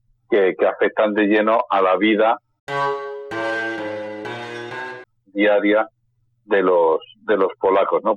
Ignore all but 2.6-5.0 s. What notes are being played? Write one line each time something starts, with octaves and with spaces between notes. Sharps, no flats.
C#3
A2
G#2
A#2
B2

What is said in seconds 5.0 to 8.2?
diaria de los de los polacos, ¿no?